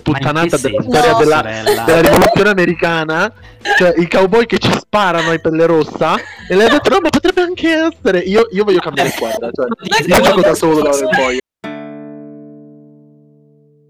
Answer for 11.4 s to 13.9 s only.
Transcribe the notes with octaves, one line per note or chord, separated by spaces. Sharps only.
D3 A3